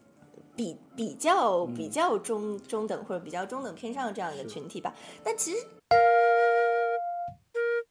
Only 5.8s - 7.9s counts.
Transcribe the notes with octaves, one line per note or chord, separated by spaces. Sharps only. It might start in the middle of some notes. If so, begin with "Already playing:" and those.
A#4 F5
A#4